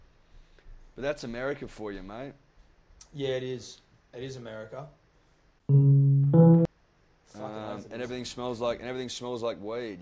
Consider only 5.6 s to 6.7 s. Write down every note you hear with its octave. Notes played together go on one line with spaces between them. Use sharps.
C#3
E3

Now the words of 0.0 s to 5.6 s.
But that's America for you, mate. Yeah, it is. It is America.